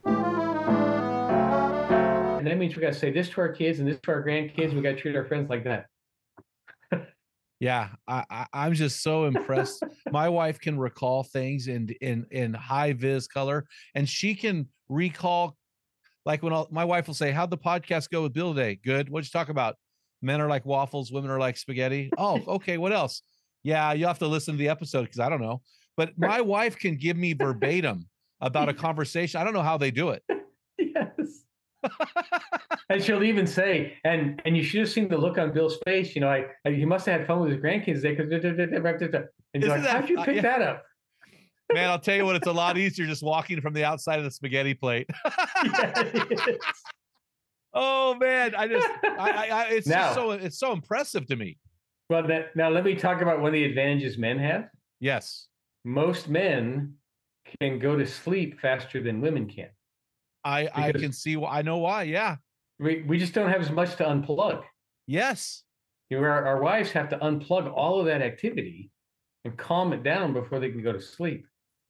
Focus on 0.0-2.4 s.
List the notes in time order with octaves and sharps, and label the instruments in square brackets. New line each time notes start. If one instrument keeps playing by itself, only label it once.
[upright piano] A2 E3 G#3 [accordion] G4
[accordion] F4
E4
D#4
[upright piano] A2 E3 G#3 [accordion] D4
[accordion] B3
[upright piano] D2 C#3 F#3 A3 [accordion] C4
[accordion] C#4
D4
[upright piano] D2 C#3 F#3 A3 [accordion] C4
[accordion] B3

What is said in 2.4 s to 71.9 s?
And that means we got to say this to our kids and this to our grandkids. We got to treat our friends like that. Yeah, I, I I'm just so impressed. My wife can recall things in in in high vis color, and she can recall, like when I'll, my wife will say, "How'd the podcast go with Bill today? Good. What'd you talk about? Men are like waffles, women are like spaghetti. Oh, okay. What else? Yeah, you have to listen to the episode because I don't know. But my wife can give me verbatim about a conversation. I don't know how they do it. Yes. and she'll even say, and and you should have seen the look on Bill's face. You know, I, I he must have had fun with his grandkids today because and you're like, that- how'd you uh, pick yeah. that up? Man, I'll tell you what, it's a lot easier just walking from the outside of the spaghetti plate. Yeah. Oh man, I just I, I, it's Now- just so it's so impressive to me. well, that, now let me talk about one of the advantages men have. Yes, Most men can go to sleep faster than women can. I I can see. wh- I know why. Yeah. We we just don't have as much to unplug. Yes. You know, our, our wives have to unplug all of that activity and calm it down before they can go to sleep.